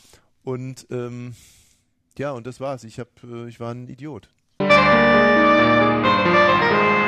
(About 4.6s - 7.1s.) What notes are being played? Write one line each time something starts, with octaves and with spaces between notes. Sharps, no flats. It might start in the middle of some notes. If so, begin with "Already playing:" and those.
Already playing: D3 G3
D2 D5
C5
D5
A#3
G#3
D#4
A#2
G#4
G2 C5
C5
F3
D5
G#1 C5
A#4
G#3 C5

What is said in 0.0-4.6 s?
Und ähm, ja, und das war's. Ich hab, äh, ich war ein Idiot.